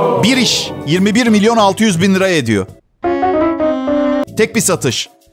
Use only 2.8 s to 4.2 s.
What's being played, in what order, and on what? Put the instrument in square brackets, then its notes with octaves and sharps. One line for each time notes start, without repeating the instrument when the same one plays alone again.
[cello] C#4 [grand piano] F4
[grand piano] F#4
D#4
E4
[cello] C4 [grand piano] D#4
[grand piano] D4